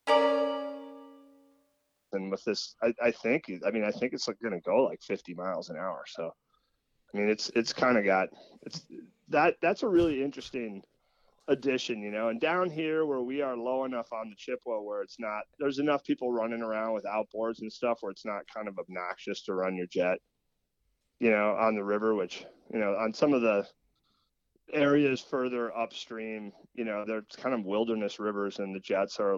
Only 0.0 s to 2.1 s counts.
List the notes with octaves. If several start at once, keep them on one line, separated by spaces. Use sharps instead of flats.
C#4 A#4 D5